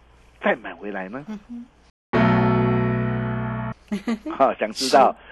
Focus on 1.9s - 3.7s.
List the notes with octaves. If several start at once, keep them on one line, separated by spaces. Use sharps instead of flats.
B1 B2 F#3 A3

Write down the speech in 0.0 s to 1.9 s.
再买回来呢？